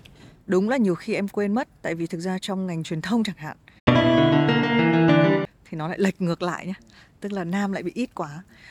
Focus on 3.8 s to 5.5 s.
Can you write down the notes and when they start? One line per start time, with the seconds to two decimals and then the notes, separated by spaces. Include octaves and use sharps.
3.88 B2 D4
3.96 E4
4.03 B2
4.18 D3
4.32 D3
4.49 A#3
4.63 A#3
4.79 E3
4.94 E3
5.08 D3 D4
5.24 G3